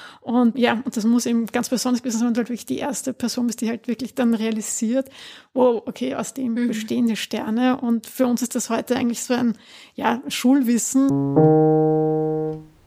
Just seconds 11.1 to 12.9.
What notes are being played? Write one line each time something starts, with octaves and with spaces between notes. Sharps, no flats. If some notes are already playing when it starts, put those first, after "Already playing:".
Already playing: C#3
D#3